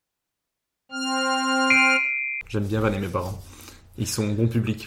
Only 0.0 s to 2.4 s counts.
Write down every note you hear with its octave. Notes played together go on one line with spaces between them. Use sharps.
C4 F6
C7 D7 D#7